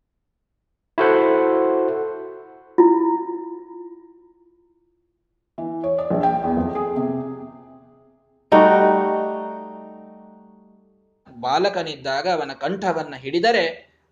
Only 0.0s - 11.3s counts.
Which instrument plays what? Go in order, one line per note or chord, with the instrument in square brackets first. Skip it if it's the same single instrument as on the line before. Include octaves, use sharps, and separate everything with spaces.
[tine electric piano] E4 F#4 A4 C5 F#5
[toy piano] E4 F4
[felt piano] E3
C#5
D5
A#1
G5
E2
F2
G#4
C3
[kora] G3 A3 D#4 F#4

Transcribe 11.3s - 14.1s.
ಬಾಲಕನಿದ್ದಾಗ ಅವನ ಕಂಠವನ್ನ ಹಿಡಿದರೆ